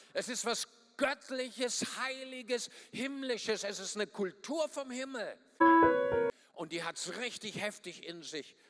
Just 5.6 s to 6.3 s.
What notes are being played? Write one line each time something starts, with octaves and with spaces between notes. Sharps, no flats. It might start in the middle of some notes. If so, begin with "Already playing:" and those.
Already playing: E4 C#5
B4
A#4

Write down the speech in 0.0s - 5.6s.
Es ist was Göttliches, Heiliges, Himmlisches. Es ist eine Kultur vom Himmel